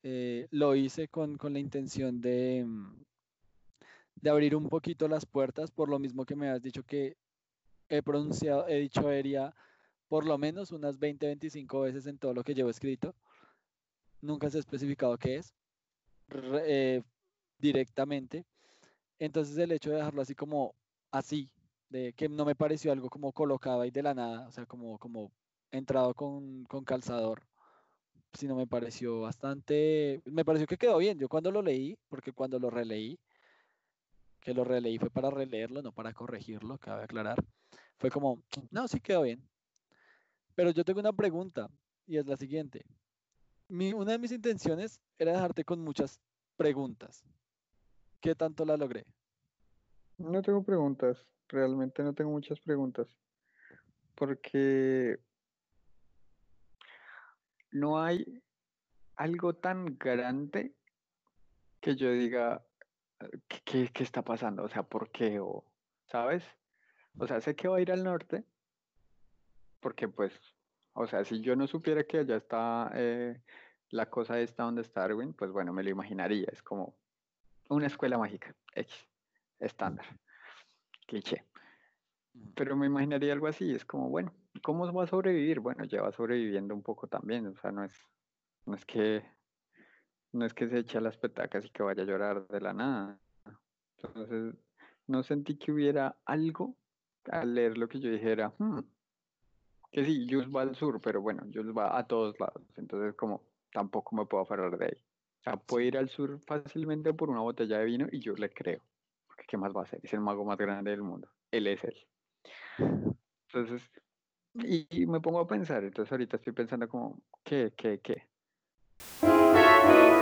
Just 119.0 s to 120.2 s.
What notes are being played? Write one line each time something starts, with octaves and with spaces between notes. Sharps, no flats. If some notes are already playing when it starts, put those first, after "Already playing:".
C4 E4 F4 G#4
F4 F#4 A4 C#5 E5
A#3 D4 E4 F#4 B4 D#5